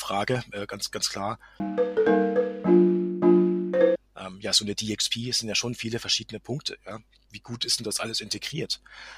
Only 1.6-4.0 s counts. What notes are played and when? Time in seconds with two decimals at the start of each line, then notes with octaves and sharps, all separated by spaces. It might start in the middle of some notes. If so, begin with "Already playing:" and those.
Already playing: G3 A#3 D#4
1.78 B4
1.97 A4
2.06 G3 A#3 D#4 A#4
2.36 B4
2.64 F#3 A#3 D4 F4
3.22 F#3 A#3 D4 F4
3.74 C5
3.80 E4 B4